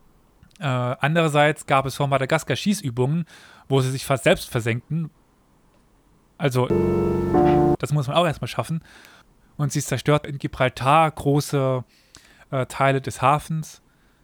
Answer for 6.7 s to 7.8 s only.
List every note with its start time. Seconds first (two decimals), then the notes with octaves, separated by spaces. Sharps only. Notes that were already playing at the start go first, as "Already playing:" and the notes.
Already playing: F#1 F#2 F3 G#3 A4
7.34 D2 D3 F3